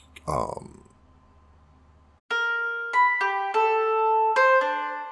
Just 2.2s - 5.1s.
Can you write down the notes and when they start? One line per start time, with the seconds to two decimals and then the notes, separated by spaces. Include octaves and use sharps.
2.31 A#4
2.93 B5
3.21 G4
3.54 A4
4.36 C5
4.61 D4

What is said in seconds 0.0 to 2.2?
um